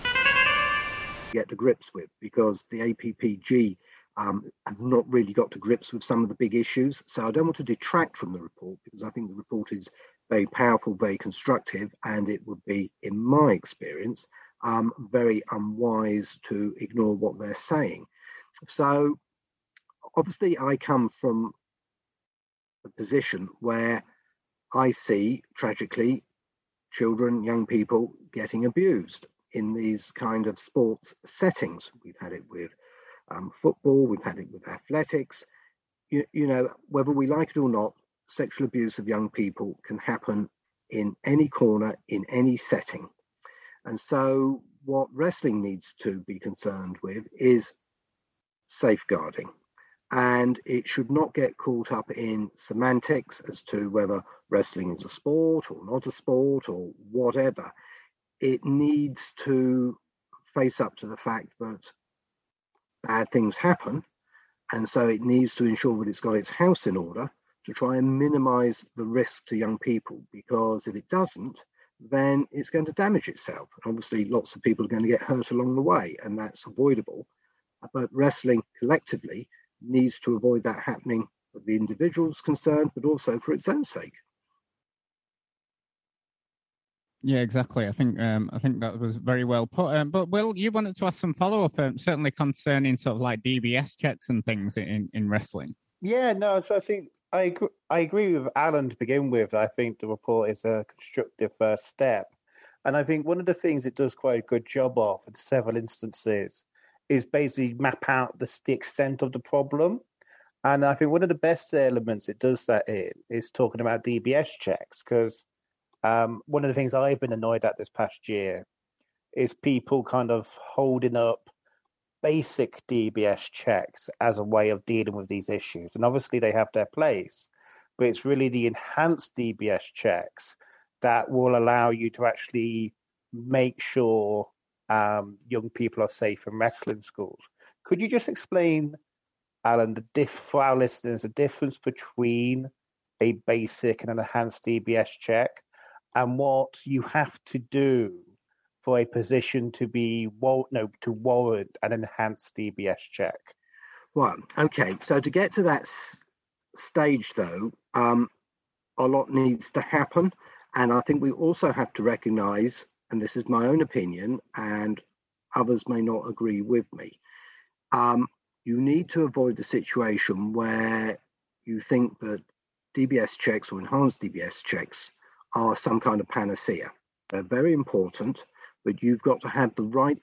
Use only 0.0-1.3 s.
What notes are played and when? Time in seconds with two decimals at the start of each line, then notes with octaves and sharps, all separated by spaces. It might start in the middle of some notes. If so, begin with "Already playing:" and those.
0.05 B4
0.15 C5
0.26 C#5
0.36 C5
0.46 D5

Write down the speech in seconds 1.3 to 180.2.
get to grips with because the APPG um, have not really got to grips with some of the big issues. So I don't want to detract from the report because I think the report is very powerful, very constructive, and it would be, in my experience, um, very unwise to ignore what they're saying. So obviously, I come from a position where I see tragically children, young people getting abused in these kind of sports settings. We've had it with um, football, we've had it with athletics. You, you know, whether we like it or not, sexual abuse of young people can happen in any corner, in any setting. And so, what wrestling needs to be concerned with is safeguarding and it should not get caught up in semantics as to whether wrestling is a sport or not a sport or whatever. It needs to face up to the fact that bad things happen, and so it needs to ensure that it's got its house in order to try and minimize the risk to young people because if it doesn't, then it's going to damage itself. Obviously, lots of people are going to get hurt along the way, and that's avoidable. But wrestling collectively needs to avoid that happening for the individuals concerned, but also for its own sake. Yeah, exactly. I think um, I think that was very well put. Um, but Will, you wanted to ask some follow up, um, certainly concerning sort of like DBS checks and things in, in wrestling. Yeah, no. So I think I agree, I agree with Alan to begin with. I think the report is a constructive first step, and I think one of the things it does quite a good job of in several instances is basically map out the, the extent of the problem. And I think one of the best elements it does that in is talking about DBS checks because um, one of the things I've been annoyed at this past year is people kind of holding up basic DBS checks as a way of dealing with these issues. And obviously they have their place, but it's really the enhanced DBS checks that will allow you to actually make sure um, young people are safe in wrestling schools. Could you just explain, Alan, the diff for our listeners, the difference between a basic and an enhanced DBS check, and what you have to do for a position to be no to warrant an enhanced DBS check? Well, okay. So to get to that s- stage, though, um, a lot needs to happen, and I think we also have to recognise and this is my own opinion, and others may not agree with me. Um, you need to avoid the situation where you think that DBS checks or enhanced DBS checks are some kind of panacea. They're very important, but you've got to have the right